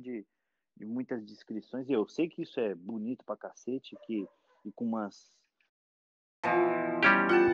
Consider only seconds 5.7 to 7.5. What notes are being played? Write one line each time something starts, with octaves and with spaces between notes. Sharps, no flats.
B2 E3 F3
G3 C#4 G4
F4 F#5 G5 A5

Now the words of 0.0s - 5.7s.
de, de muitas descrições. E eu sei que isso é bonito pra cacete, que, e com umas.